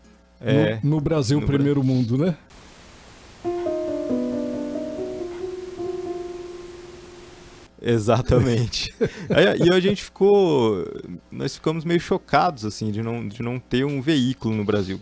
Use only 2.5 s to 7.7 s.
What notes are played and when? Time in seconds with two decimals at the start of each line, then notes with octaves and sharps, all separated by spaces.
3.44 F4
3.66 D#4
3.88 D4
4.09 B3
4.32 D4
4.53 D4
4.75 D#4
4.97 F#4
5.19 F4
5.40 F#4
5.78 F4
5.84 F#4
6.06 F4